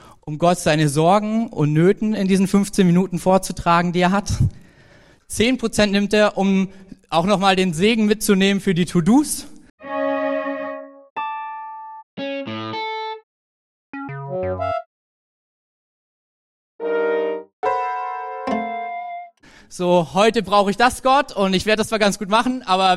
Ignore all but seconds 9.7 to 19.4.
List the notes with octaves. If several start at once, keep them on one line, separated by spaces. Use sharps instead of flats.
C#4 D#5
A5 D6
C#4
A2
A4
C#4
C#3
F#3
F#2
E5 F5
G2 G3 D#4 A#4
A4 A#4 C5 F#5 B5
A3 C4 F5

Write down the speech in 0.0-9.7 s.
um Gott seine Sorgen und Nöten in diesen 15 Minuten vorzutragen, die er hat. 10 Prozent nimmt er, um auch nochmal den Segen mitzunehmen für die To-Dos.